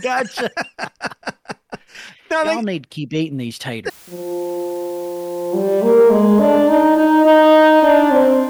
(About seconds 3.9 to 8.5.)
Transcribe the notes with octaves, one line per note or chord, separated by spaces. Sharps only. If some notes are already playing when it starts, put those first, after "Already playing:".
F3
G3
A#3
G#3
D4
D#4
D#4
D#4
D4
C4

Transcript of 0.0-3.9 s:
Gotcha. No, Y'all need to keep eating these taters.